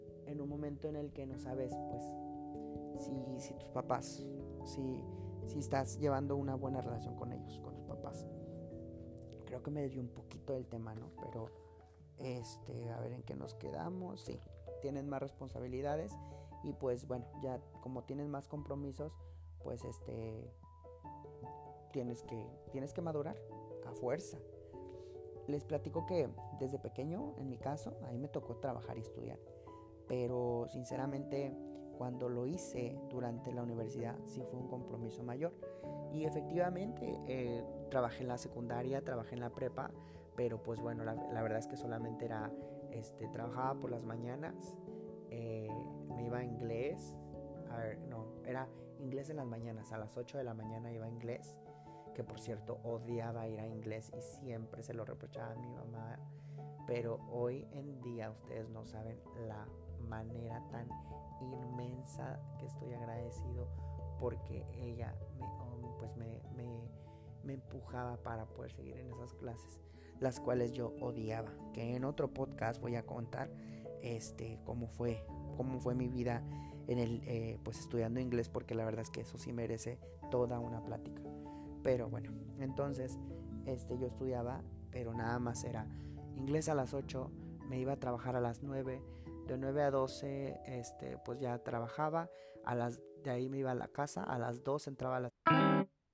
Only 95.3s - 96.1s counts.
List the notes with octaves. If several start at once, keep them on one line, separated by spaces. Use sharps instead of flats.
D#3 G3 C4 C#4 E4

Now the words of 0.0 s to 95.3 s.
en un momento en el que no sabes, pues, si, si tus papás, si si estás llevando una buena relación con ellos, con tus papás. Creo que me dio un poquito del tema, ¿no? Pero, este, a ver en qué nos quedamos. Sí, tienes más responsabilidades y pues bueno, ya como tienes más compromisos, pues este, tienes que, tienes que madurar a fuerza. Les platico que desde pequeño, en mi caso, a mí me tocó trabajar y estudiar. Pero sinceramente cuando lo hice durante la universidad sí fue un compromiso mayor. Y efectivamente eh, trabajé en la secundaria, trabajé en la prepa, pero pues bueno, la, verdad es que solamente era, este, trabajaba por las mañanas, eh, me iba a inglés, a ver, no, era inglés en las mañanas, a las 8 de la mañana iba a inglés, que por cierto odiaba ir a inglés y siempre se lo reprochaba a mi mamá, pero hoy en día ustedes no saben la manera tan inmensa que estoy agradecido porque ella me, um, pues me, me, empujaba para poder seguir en esas clases, las cuales yo odiaba. Que en otro podcast voy a contar este, cómo, fue, cómo fue mi vida en el, eh, pues estudiando inglés, porque la verdad es que eso sí merece toda una plática. Pero bueno, entonces este, yo estudiaba, pero nada más era inglés a las 8, me iba a trabajar a las 9 de 9 a 12 este, pues ya trabajaba, a las, de ahí me iba a la casa, a las 2 entraba a la